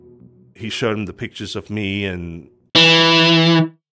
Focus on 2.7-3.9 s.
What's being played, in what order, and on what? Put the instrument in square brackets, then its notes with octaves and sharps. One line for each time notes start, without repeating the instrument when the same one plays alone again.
[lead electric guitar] E3